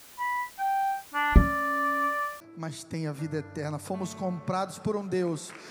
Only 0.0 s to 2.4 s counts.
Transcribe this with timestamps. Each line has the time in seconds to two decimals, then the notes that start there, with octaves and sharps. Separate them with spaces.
0.19 B5
0.58 G5
1.14 D4
1.36 C#4 D5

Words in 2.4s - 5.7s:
mas tenha vida eterna. Fomos comprados por um Deus